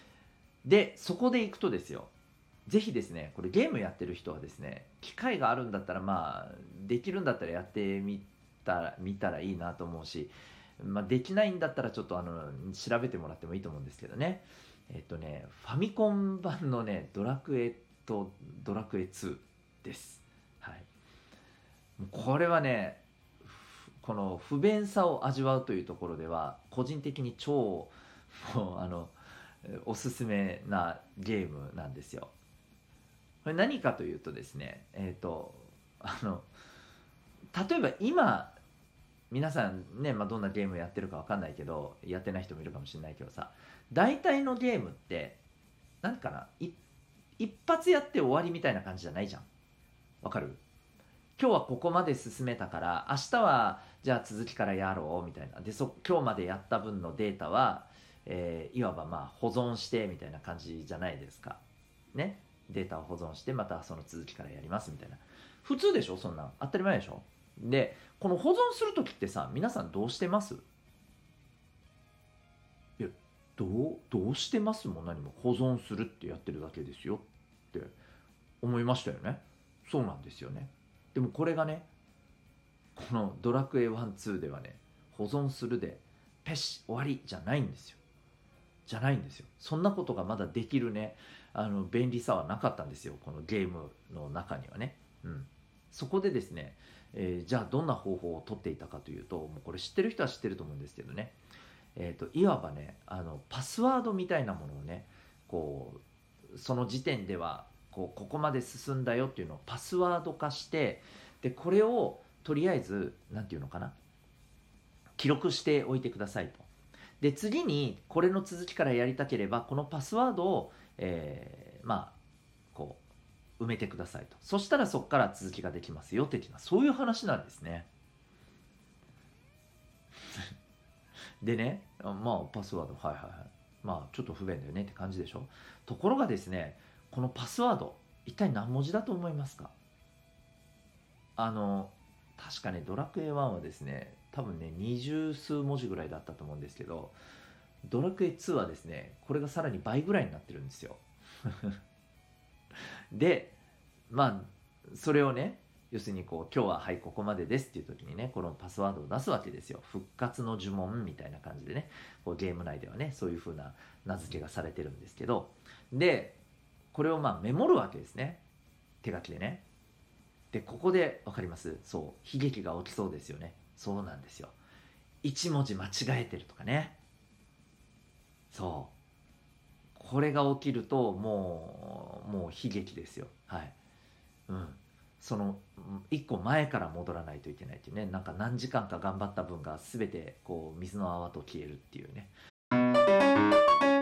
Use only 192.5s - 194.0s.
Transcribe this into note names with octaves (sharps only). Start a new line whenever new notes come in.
B2
D5
G3
C#4
G#2
D5
C#6
C#4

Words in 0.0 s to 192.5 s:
で、そこで行くとですよ、ぜひですね、これゲームやってる人はですね、機会があるんだったらまあ、できるんだったらやってみたら、見たらいいなと思うし、まあできないんだったらちょっとあの、調べてもらってもいいと思うんですけどね。えっとね、ファミコン版のね、ドラクエと ドラクエ2 です。はい。これはね、この不便さを味わうというところでは、個人的に超、もうあの、おすすめなゲームなんですよ。これ何かというとですね、えっ、ー、と、あの、例えば今、皆さんね、まあ、どんなゲームやってるかわかんないけど、やってない人もいるかもしれないけどさ、大体のゲームって、なんかな、一発やって終わりみたいな感じじゃないじゃん。わかる？今日はここまで進めたから、明日はじゃあ続きからやろうみたいな。で、そ、今日までやった分のデータは、えー、いわばまあ保存してみたいな感じじゃないですか。ね？データを保存してまたその続きからやりますみたいな。普通でしょ？そんなん。当たり前でしょ？で、この保存するときってさ、皆さんどうしてます？いや、どう、どうしてますも何も保存するってやってるだけですよって思いましたよね。そうなんですよね。でもこれがね、このドラクエ1、2ではね、保存するで、ペシ終わりじゃないんですよ。じゃないんですよ。そんなことがまだできるね、あの、便利さはなかったんですよ。このゲームの中にはね。うん。そこでですね、えー、じゃあどんな方法をとっていたかというと、もうこれ知ってる人は知ってると思うんですけどね。えっ、ー、と、いわばね、あの、パスワードみたいなものをね、こう、その時点では、こう、ここまで進んだよっていうのをパスワード化して、で、これをとりあえず、なんていうのかな、記録しておいてくださいと。で、次にこれの続きからやりたければ、このパスワードを、えー、まあ、埋めてくださいと。そしたらそこから続きができますよ、的な、そういう話なんですね。でね、まあ、パスワード、はいはいはい。まあ、ちょっと不便だよねって感じでしょ。ところがですね、このパスワード、一体何文字だと思いますか？あの、確かね、ドラクエ1はですね、多分ね、二十数文字ぐらいだったと思うんですけど、ドラクエ2はですね、これがさらに倍ぐらいになってるんですよ。で、まあ、それをね、要するにこう、今日ははい、ここまでですっていう時にね、このパスワードを出すわけですよ。復活の呪文みたいな感じでね、こうゲーム内ではね、そういう風な名付けがされてるんですけど、で、これをまあメモるわけですね。手書きでね。で、ここでわかります？そう、悲劇が起きそうですよね。そうなんですよ。一文字間違えてるとかね。そう。これが起きると、もう、もう悲劇ですよ。はい。うん。その、一個前から戻らないといけないっていうね。なんか何時間か頑張った分が全て、こう、水の泡と消えるっていうね。